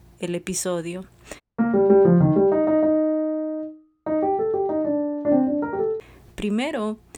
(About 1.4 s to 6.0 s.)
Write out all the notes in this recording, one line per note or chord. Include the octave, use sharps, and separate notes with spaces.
A#3
G3
G3
F3
D#3
G3
D#4
D#4
D#4
D#4
G4
A4
G4
D#4
D4
D4
C4
D4
A#4
G4
A4